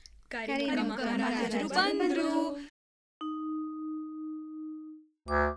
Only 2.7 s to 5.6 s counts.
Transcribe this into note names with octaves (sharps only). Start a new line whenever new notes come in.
D#4
D2 D6